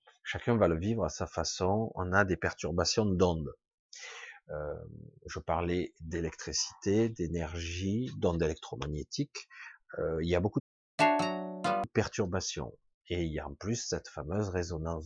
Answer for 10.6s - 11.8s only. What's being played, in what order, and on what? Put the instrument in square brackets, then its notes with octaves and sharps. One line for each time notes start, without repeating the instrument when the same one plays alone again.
[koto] D4 F#4 C#5 [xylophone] E5 A5 C7
[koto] F#3 A#5
G3 B3 F4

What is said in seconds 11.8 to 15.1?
de perturbations. Et il y a en plus cette fameuse résonance